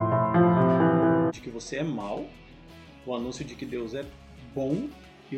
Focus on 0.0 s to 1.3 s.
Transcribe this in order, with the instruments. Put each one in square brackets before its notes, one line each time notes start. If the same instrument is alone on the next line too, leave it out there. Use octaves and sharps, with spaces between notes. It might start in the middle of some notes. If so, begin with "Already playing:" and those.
Already playing: [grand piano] A2 F3 C6
A2
F3
C3
E3
E3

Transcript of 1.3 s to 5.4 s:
de que você é mal, o anúncio de que Deus é bom e